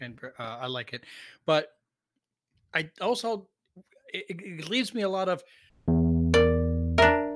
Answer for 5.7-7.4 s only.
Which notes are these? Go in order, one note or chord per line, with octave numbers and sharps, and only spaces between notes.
E2
A#4 D5
D4 A#4 E5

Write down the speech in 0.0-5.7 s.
and uh, I like it. But I also it, it- leaves me a lot of.